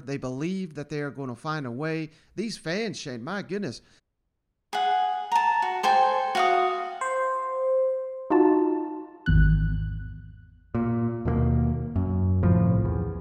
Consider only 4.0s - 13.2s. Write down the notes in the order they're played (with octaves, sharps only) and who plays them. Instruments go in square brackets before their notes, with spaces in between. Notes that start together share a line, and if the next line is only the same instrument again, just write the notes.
[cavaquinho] G#4 F#5
A5 A#5
F#4
A4 C5 G5 G#5
F#4 F5 D#6
[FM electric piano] C5
[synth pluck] D#4 F4 F#4 A5
G#1 E2 F#6
[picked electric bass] A#2
D#2 B2 G#3 A#3
F#2
G1 C2 A2 F3
E2